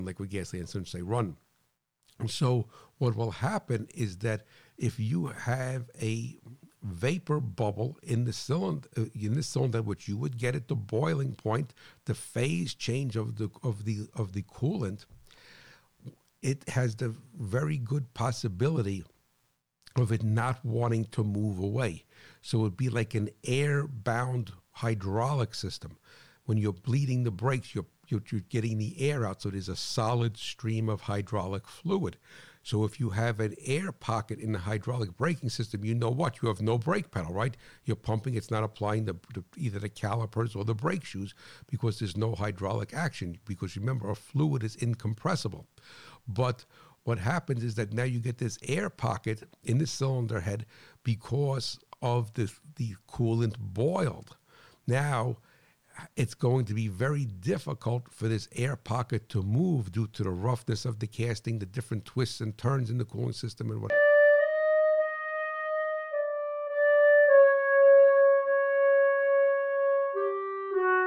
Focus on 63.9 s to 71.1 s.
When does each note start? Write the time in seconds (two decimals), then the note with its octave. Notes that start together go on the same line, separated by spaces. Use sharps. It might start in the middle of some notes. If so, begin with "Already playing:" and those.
Already playing: D5
64.39 D#5
64.96 D#5
66.12 D5
66.69 D5
67.27 C#5
68.43 C#5
70.15 G4
70.73 F#4